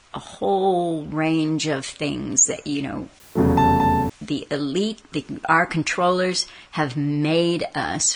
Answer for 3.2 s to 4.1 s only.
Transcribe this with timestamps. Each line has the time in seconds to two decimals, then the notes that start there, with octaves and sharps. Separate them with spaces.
3.35 F1 E2 C#3 F#3 A3
3.57 A5
3.80 A5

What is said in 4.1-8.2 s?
the elite, the, our controllers have made us